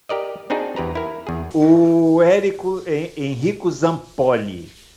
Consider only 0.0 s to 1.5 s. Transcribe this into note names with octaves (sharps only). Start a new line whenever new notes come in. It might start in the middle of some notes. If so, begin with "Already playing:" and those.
G4 A#4 D5 D#5
C4 D4 D#4 F#4 G#4
E2 G4 B4 A#5
E4 A#4
E2 G#4